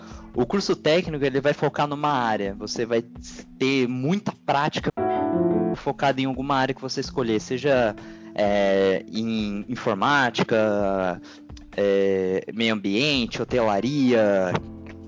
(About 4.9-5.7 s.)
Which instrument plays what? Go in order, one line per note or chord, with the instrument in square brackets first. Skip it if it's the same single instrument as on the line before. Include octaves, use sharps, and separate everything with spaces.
[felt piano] A2 [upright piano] E4 F#4
[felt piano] D4
F3
A3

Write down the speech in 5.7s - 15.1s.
focada em alguma área que você escolher, seja é, em informática, é, meio ambiente, hotelaria.